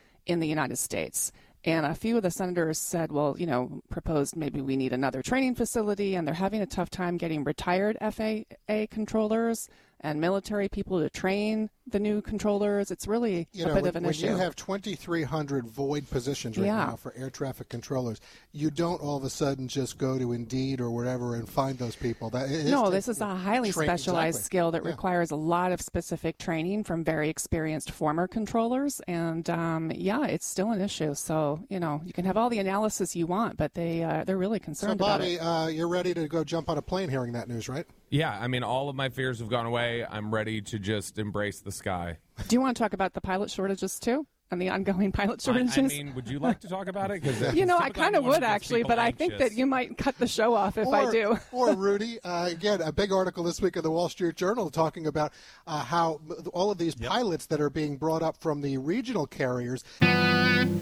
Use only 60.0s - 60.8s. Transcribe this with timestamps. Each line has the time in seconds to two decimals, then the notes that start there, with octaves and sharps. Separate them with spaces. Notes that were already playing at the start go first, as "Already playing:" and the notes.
60.02 G2 E3 F3 B3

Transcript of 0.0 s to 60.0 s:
in the United States. And a few of the senators said, well, you know, proposed maybe we need another training facility. And they're having a tough time getting retired FAA controllers and military people to train the new controllers. It's really You a know, bit when, of an when issue. you have 2,300 void positions right Yeah. now for air traffic controllers, you don't all of a sudden just go to Indeed or wherever and find those people. That it No, this is a highly train- specialized exactly. skill that Yeah. requires a lot of specific training from very experienced former controllers. And um, yeah, it's still an issue. So you know, you can have all the analysis you want, but they uh, they're really So, concerned about Bobby, uh, you're ready to go jump on a plane hearing that news, right? Yeah, I mean, all of my fears have gone away. I'm ready to just embrace the sky. Do you want to talk about the pilot shortages too? And the ongoing pilot shortages. I mean, would you like to talk about it? Because you know, I kind of would actually, but I think that you might cut the show off if or, I do. or Rudy, uh, again, a big article this week in the Wall Street Journal talking about uh, how all of these pilots that are being brought up from the regional carriers,